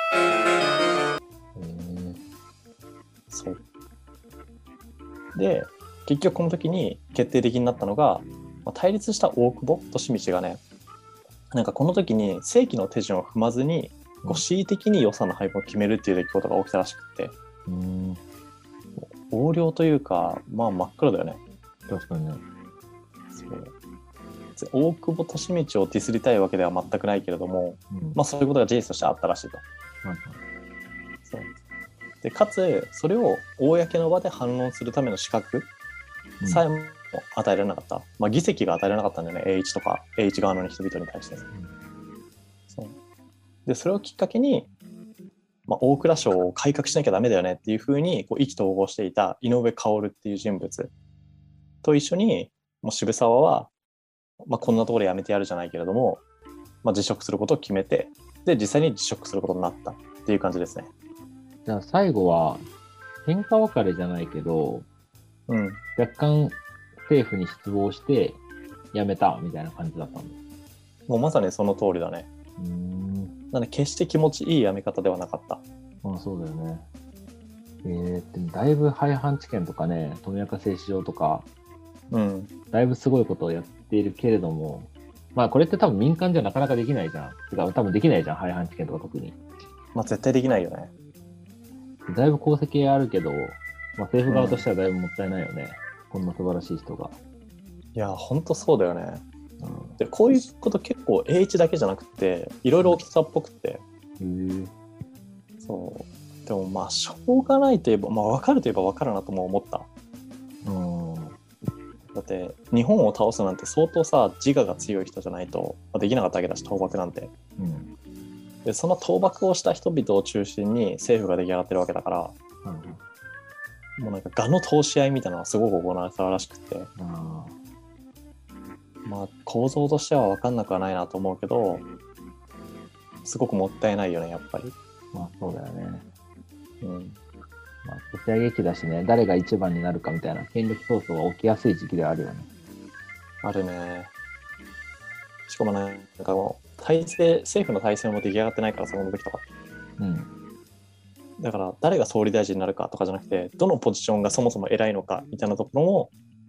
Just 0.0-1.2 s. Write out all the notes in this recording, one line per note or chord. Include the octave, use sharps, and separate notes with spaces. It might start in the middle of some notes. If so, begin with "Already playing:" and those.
Already playing: E5
F3 G#3 C#4 F4
A2
F3 G#3 C#4 F4
D3 D#5
F3 A#3 D#4
D3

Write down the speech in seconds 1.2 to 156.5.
へえ。そうで結局この時に決定的になったのが、まあ対立した大久保利通がねなんかこの時に正規の手順を踏まずに恣意的に予算の配分を決めるっていう出来事が起きたらしくてうん。横領というかまあ真っ黒だよね。確かにね。そう大久保利通をディスりたいわけでは全くないけれども、うん。まあ、そういうことが事実としてあったらしいと。はいはいそうでかつそれを公の場で反論するための資格うんさえも与えられなかった、まあ、議席が与えられなかったんだよね。A1 とか A1 側の人々に対して。そう。でそれをきっかけに、まあ、大蔵省を改革しなきゃダメだよね。っていうふうにこう意気投合していた井上薫っていう人物。と一緒にもう渋沢は、まあ、こんなところやめてやるじゃないけれども、まあ、辞職することを決めてで実際に辞職することになったっていう感じですね。じゃあ最後は、喧嘩別れじゃないけど、うん、若干政府に失望して辞めたみたいな感じだったんだ。もうまさにその通りだね。うーん。なので決して気持ちいいやめ方ではなかった。まあそうだよね。えー、でもだいぶ廃藩置県とかね、富岡製糸場とか、うん、だいぶすごいことをやっているけれども、まあこれって多分民間じゃなかなかできないじゃん。てか多分できないじゃん、廃藩置県とか特に。まあ絶対できないよね。だいぶ功績あるけど、まあ政府側としてはだいぶもったいないよね。こんな素晴らしい人が。いやほんとそうだよね。うんでこういうこと結構 A1 だけじゃなくていろいろ起きてたっぽくってへ えそうでもまあしょうがないといえばまあ分かるといえば分かるなとも思ったうん。だって日本を倒すなんて相当さ自我が強い人じゃないと、まあできなかったわけだし倒幕なんてうん。でその倒幕をした人々を中心に政府が出来上がってるわけだからなるもうなんか我の通し合いみたいなのがすごく行われてたらしくてまあ構造としては分かんなくはないなと思うけどすごくもったいないよねやっぱりあ、まあそうだよね。うんまあ、ソシア劇だしね、誰が一番になるかみたいな権力闘争が起きやすい時期ではあるよね。あるね。しかもなんかもう体制、政府の体制も出来上がってないから、その時とか。うん。だから誰が総理大臣になるかとかじゃなくてどのポジションがそもそも偉いのかみたいなところも